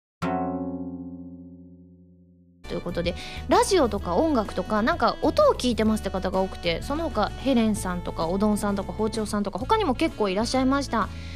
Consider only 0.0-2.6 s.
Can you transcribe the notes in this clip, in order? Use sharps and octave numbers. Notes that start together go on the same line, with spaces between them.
F2 F#3 C#4 E5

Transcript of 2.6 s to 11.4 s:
ということでラジオとか音楽とかなんか音を聞いてますって方が多くてその他ヘレンさんとかおどんさんとか包丁さんとか他にも結構いらっしゃいました。